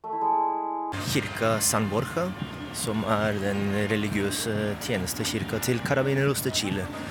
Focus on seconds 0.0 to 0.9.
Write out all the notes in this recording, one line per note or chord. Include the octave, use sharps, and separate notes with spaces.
A3
E4
G#3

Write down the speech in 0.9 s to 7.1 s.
Kirka San Borja, som er den religiøse tjenestekirka til Carabineros de Chile,